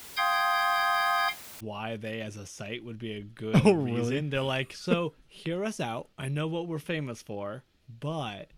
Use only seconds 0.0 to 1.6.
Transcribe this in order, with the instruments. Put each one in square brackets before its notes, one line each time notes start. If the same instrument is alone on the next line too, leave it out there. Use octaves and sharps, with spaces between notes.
[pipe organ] F5 G5 C6 D#6 G6 G#6